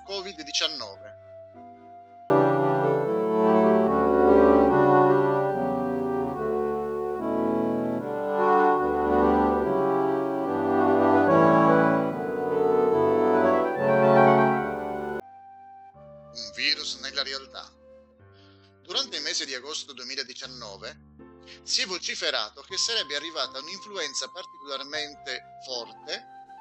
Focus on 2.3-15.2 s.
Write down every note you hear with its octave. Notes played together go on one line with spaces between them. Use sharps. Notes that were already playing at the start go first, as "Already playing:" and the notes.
Already playing: C#3 E3 G3 D4 G4
G4
A4
A2 F#3 A3 E4
G4
A4
G4
D2 D3 G3 C#4 F#4
G4
C#3 G3 D4 F#4
G4
E2 C#3 F#3
G4
D2 D3 A3 F#4
E2 B2 A3 C#4 E4
D3 G3 D4
F#4
D2 D3 G3 B3 D4
F#4
G4
C#3 F#3 C#4 E4
G2 E3 B3 D4
F#4
G4
G4
B4
A2 E3 G3 C#4 E4 C#5
B4
F#2 D3 F#3 B3
A4
G2 F#3 B3 E4
B4
C#5
E5
G5
C#3 F#3 A3 C#4 A5
G5
A5
G5
F#5
G5
E5
D2 D3 G3 D4 F#5